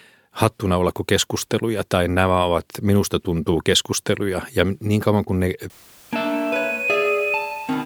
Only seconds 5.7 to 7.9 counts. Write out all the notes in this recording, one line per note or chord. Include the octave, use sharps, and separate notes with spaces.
A#3 D4 E5
B4 C#5 D#7
G#4 D5 E5
A5
B2 D#3 C4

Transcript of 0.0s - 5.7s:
hattuna olla kuin keskusteluja tai nämä ovat minusta tuntuu keskusteluja ja niin kauan kuin ne